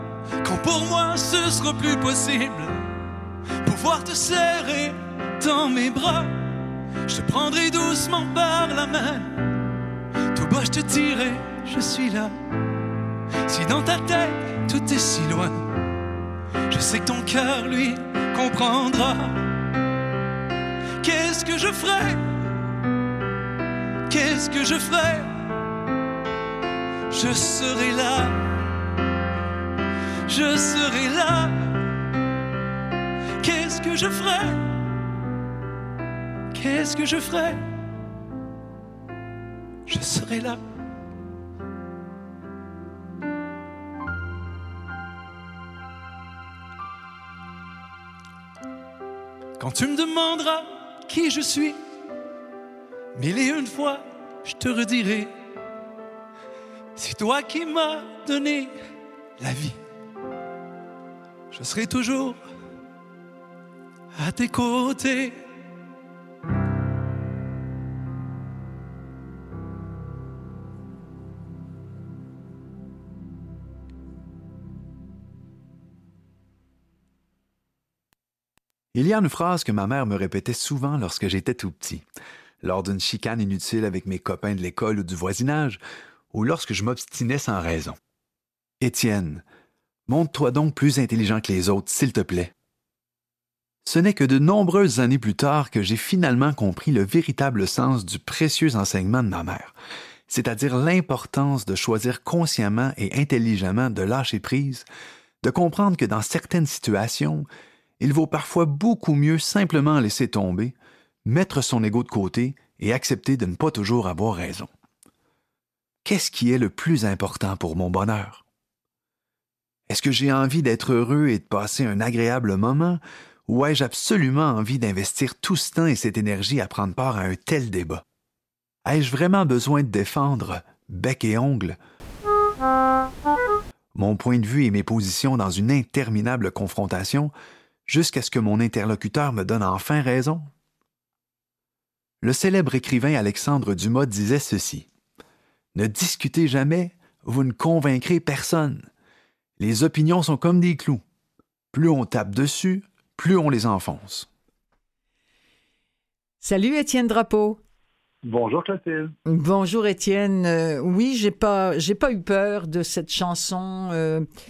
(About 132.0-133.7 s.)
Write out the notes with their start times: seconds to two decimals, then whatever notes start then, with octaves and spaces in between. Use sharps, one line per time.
132.24 G#4
132.57 C4
133.25 D4
133.36 B4
133.47 G#4